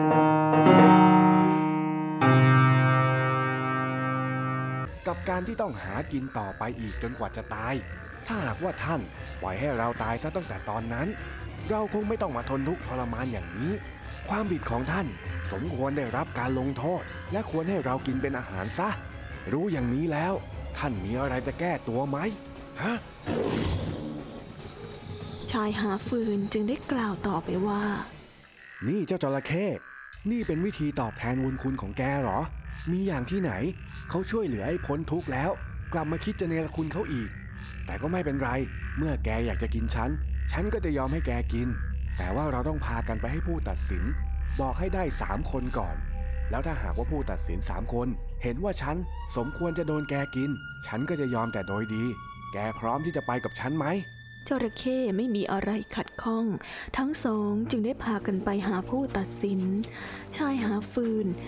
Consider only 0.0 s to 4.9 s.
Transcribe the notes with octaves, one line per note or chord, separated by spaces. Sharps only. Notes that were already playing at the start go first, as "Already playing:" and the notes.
Already playing: D#3
D#3
D#3
F#3
D#3
C3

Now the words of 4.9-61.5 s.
กับการที่ต้องหากินต่อไปอีกจนกว่าจะตายถ้าหากว่าท่านปล่อยให้เราตายซะตั้งแต่ตอนนั้นเราคงไม่ต้องมาทนทุกข์ทรมานอย่างนี้ความผิดของท่านสมควรได้รับการลงโทษ และควรให้เรากินเป็นอาหารซะรู้อย่างนี้แล้วท่านมีอะไรจะแก้ตัวไหมฮะชายหาฟืนจึงได้กล่าวต่อไปว่านี่เจ้าจระเข้นี่เป็นวิธีตอบแทนวุญคุณของแกหรอมีอย่างที่ไหนเขาช่วยเหลือให้พ้นทุกข์แล้วกลับมาคิดจะเนรคุณเขาอีกแต่ก็ไม่เป็นไรเมื่อแกอยากจะกินฉันฉันก็จะยอมให้แกกินแต่ว่าเราต้องพากันไปให้ผู้ตัดสินบอกให้ได้สามคนก่อนแล้วถ้าหากว่าผู้ตัดสินสามคนเห็นว่าฉันสมควรจะโดนแกกินฉันก็จะยอมแต่โดยดีแกพร้อมที่จะไปกับฉันไหมจระเข้ไม่มีอะไรขัดข้องทั้งสองจึงได้พากันไปหาผู้ตัดสินชายหาฟืน